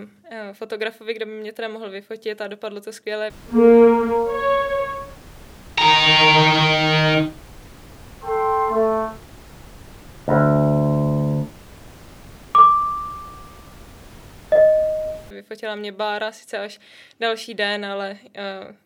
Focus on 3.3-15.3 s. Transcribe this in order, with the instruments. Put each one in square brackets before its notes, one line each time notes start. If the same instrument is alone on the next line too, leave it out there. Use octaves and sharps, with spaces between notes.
[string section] A#3
C#5
[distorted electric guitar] D#3 A#5
[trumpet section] A4 G5 C6
A3
[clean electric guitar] D2
[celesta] D6
D#5